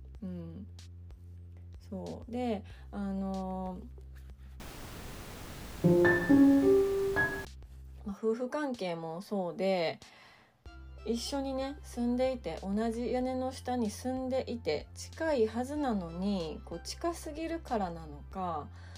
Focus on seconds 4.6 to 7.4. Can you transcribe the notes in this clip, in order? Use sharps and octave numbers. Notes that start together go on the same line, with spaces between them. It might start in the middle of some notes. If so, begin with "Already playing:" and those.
F3
A6
C#4
G4
G#6